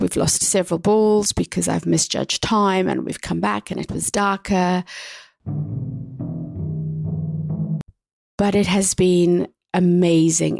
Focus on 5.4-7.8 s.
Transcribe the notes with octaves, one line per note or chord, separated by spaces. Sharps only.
G#2 D3 D#3
A1 C3
G1 B2 E3 D4
F#2 D#3
G2 D#3 F3
D#3 E3 G#3